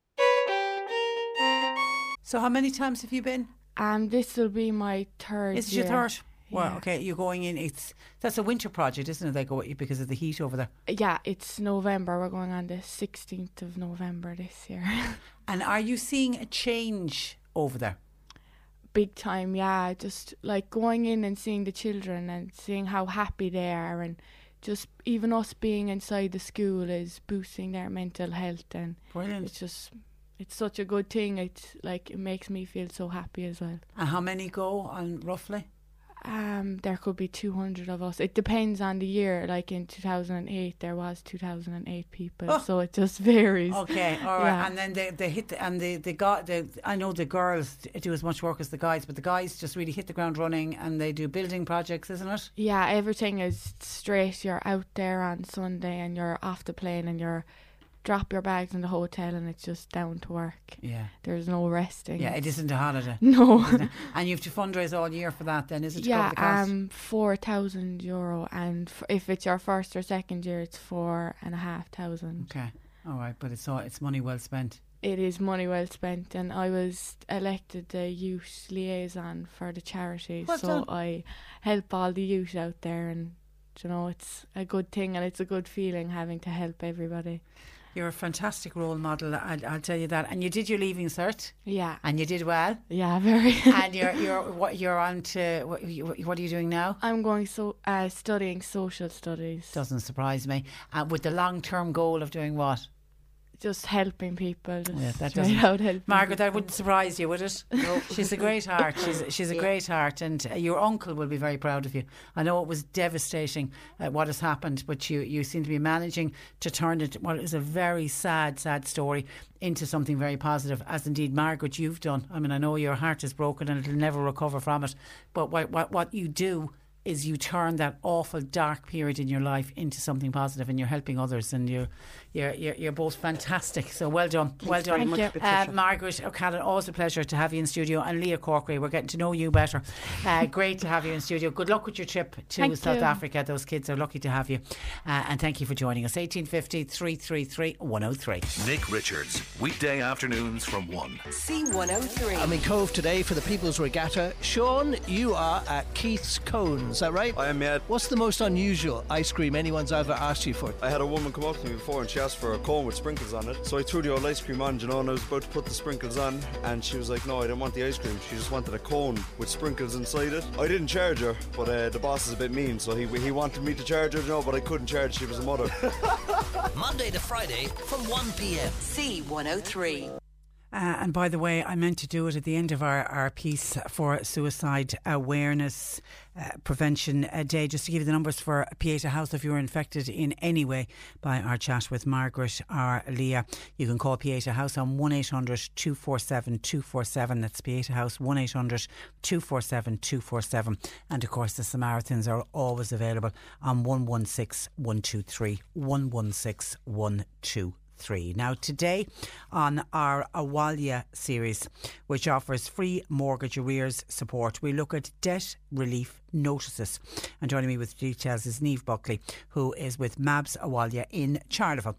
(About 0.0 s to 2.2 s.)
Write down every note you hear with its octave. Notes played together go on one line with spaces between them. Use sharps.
B4 C#5
G4
A#4
C4 A#5
C#6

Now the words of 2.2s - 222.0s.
So, how many times have you been? Um, this will be my third. Is your third? Well, Yeah. okay, you're going in. It's that's a winter project, isn't it? They go because of the heat over there. Yeah, it's November. We're going on the 16th of November this year. And are you seeing a change over there? Big time, yeah. Just like going in and seeing the children and seeing how happy they are, and just even us being inside the school is boosting their mental health, and Brilliant. it's just it's such a good thing. It's like it makes me feel so happy as well. And how many go on roughly? Um, there could be 200 of us. It depends on the year. Like in 2008, there was 2008 people, Oh. so it just varies. Okay, all right. Yeah. And then they, they hit the, and the the guy. The, I know the girls do as much work as the guys, but the guys just really hit the ground running and they do building projects, isn't it? Yeah, everything is straight. You're out there on Sunday and you're off the plane and you're drop your bags in the hotel and it's just down to work. Yeah. There's no resting. Yeah, it isn't a holiday. No. And you have to fundraise all year for that. Then is it? Yeah, um, four thousand euro, and f- if it's your first or second year, it's four and a half thousand. Okay, all right, but it's all it's money well spent. It is money well spent, and I was elected the youth liaison for the charity, Well so done. I help all the youth out there, and you know it's a good thing, and it's a good feeling having to help everybody. You're a fantastic role model. I'll, I'll tell you that. And you did your leaving cert, Yeah, and you did well. yeah, very. and you're you're what you're on to. What, what are you doing now? I'm going so uh, studying social studies, Doesn't surprise me. Uh, with the long term goal of doing what? Just helping people. Just Yeah, that doesn't- out helping. Margaret, that wouldn't surprise you, would it? No. She's a great heart. She's, she's a great heart. And uh, your uncle will be very proud of you. I know it was devastating uh, what has happened, but you, you seem to be managing to turn it, what is a very sad, sad story, into something very positive, as indeed, Margaret, you've done. I mean, I know your heart is broken and it'll never recover from it. But what, what, what you do is you turn that awful dark period in your life into something positive and you're helping others and you're you're you're, you're both fantastic so well done well done very much, uh, Patricia. Margaret O'Callaghan always a pleasure to have you in studio and Leah Corkery we're getting to know you better uh, great to have you in studio good luck with your trip to Thank South you. Africa those kids are lucky to have you uh, and thank you for joining us 1850 333 103 Nick Richards, weekday afternoons from 1. C103. I'm in Cobh today for the People's Regatta. Sean, you are at Keith's Cone, is that right? I am, yeah. What's the most unusual ice cream anyone's ever asked you for? I had a woman come up to me before and she asked for a cone with sprinkles on it. So I threw the old ice cream on, you know, and I was about to put the sprinkles on. And she was like, no, I didn't want the ice cream. She just wanted a cone with sprinkles inside it. I didn't charge her, but uh, the boss is a bit mean. So he, he wanted me to charge her, you know, but I couldn't charge. She was a mother. Monday to Friday from 1 p.m. C103. Uh, and by the way, I meant to do it at the end of our, our piece for Suicide Awareness uh, Prevention uh, Day, just to give you the numbers for Pieta House if you're infected in any way by our chat with Margaret or Leah. You can call Pieta House on 1 800 247 247. That's Pieta House 1 800 247 247. And of course, the Samaritans are always available on 116 123 116 123 three. Now, today on our Abhaile series, which offers free mortgage arrears support, we look at debt relief notices. And joining me with details is Neve Buckley, who is with MABS Abhaile in Charleville.